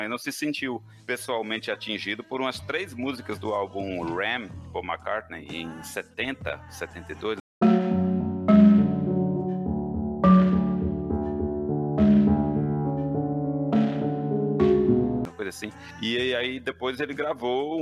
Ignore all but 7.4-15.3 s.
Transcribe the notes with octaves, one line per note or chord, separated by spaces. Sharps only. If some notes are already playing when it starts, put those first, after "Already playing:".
F#3 A3
F#2
F#2
F#2 G#3
D3
F#3
F#3
D2
D2
D2 F#3
D2
D2
D2
D2
D3
D2 G#3
D2
D3
C#4
D3
C#4
D3 A3
D3
G#3
C#2 F#4
B2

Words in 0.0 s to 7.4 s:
Lennon se sentiu pessoalmente atingido por umas três músicas do álbum Ram, Paul McCartney, em 70, 72,